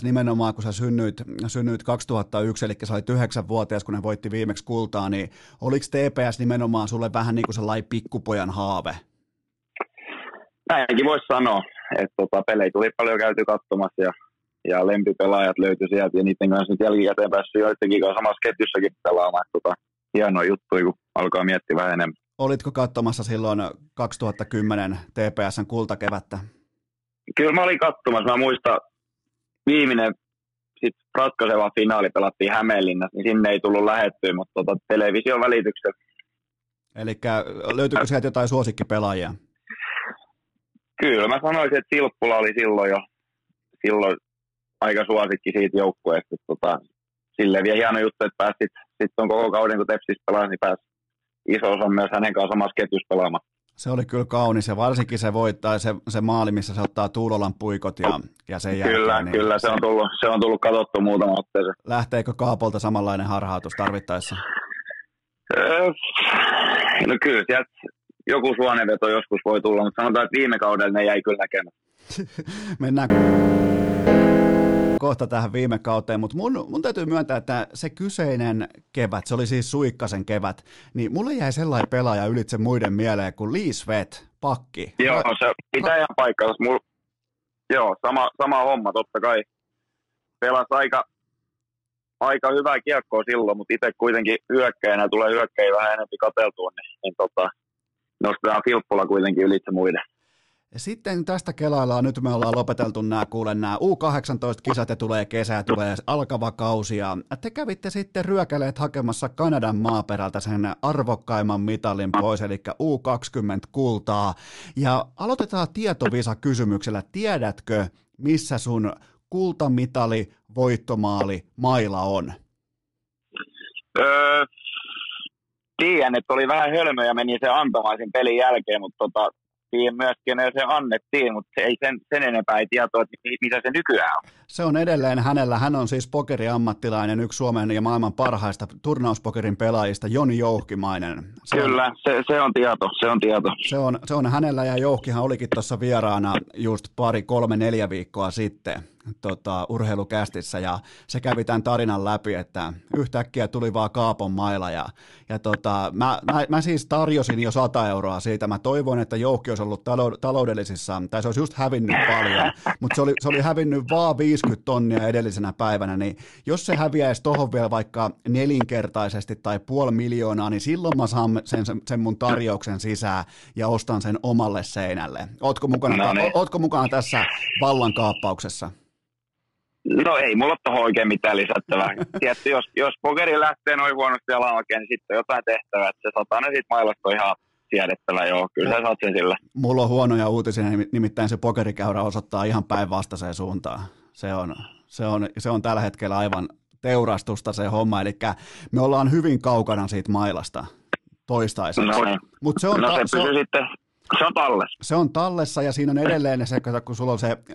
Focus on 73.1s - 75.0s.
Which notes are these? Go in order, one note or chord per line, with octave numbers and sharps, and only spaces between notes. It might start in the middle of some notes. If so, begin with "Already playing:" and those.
Already playing: G2 D3 F3 G#3
E3 G#3 C4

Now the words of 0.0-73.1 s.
nimenomaan, kun sä synnyit, synnyit 2001, eli sä olit yhdeksänvuotias, kun ne voitti viimeksi kultaa, niin oliko TPS nimenomaan sulle vähän niin kuin sellainen pikkupojan haave? Näinkin voisi sanoa, että tota, pelejä tuli paljon käyty katsomassa ja, ja lempipelaajat löytyi sieltä ja niiden kanssa nyt jälkikäteen päässyt joidenkin kanssa samassa ketjussakin pelaamaan. Tota, hienoa juttu, kun alkaa miettiä vähän enemmän. Olitko katsomassa silloin 2010 TPSn kultakevättä? Kyllä mä olin katsomassa. Mä muistan viimeinen sit ratkaiseva finaali pelattiin Hämeenlinnassa, niin sinne ei tullut lähettyä, mutta tota, television välityksellä. Eli löytyykö sieltä jotain suosikkipelaajia? Kyllä, mä sanoisin, että Silppula oli silloin jo silloin aika suosikki siitä joukkueesta. Tota, silleen vielä hieno juttu, että pääsit sitten koko kauden, kun Tepsis pelasi, niin pääsi iso osa myös hänen kanssa samassa ketjussa pelaamaan. Se oli kyllä kaunis ja varsinkin se voittaa se, se maali, missä se ottaa Tuulolan puikot ja, ja sen jälkeen. Kyllä, niin kyllä se, on tullut, se on tullut katsottu muutama otteeseen. Lähteekö Kaapolta samanlainen harhautus tarvittaessa? Öö, no kyllä, sieltä joku suonenveto joskus voi tulla, mutta sanotaan, että viime kaudella ne jäi kyllä näkemättä. Mennään